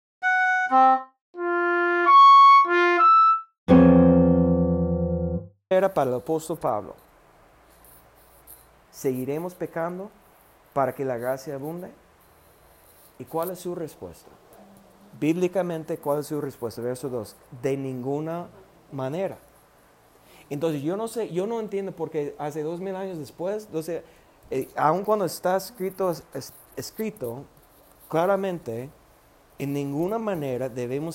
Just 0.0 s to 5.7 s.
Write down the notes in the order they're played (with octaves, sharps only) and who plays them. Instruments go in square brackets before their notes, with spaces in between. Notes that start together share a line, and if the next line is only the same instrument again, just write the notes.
[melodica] F#5
C4
[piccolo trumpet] F4
C#6
F4
E6
[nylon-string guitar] E2 F3 C4 G#4 C#5